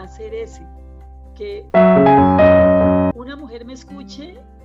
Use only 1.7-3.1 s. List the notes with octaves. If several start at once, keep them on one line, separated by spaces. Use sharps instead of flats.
F#3 E5
C#3
G#5
F#2
F#2 D#5
F#2
F#2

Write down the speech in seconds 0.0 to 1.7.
a ser ese, que